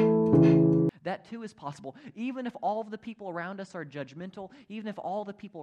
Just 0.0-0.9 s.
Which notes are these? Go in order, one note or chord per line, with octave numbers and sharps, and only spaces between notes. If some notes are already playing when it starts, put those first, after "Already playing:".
Already playing: E3 A3 E4
C#3 E3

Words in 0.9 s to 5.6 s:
That too is possible. Even if all of the people around us are judgmental, even if all the people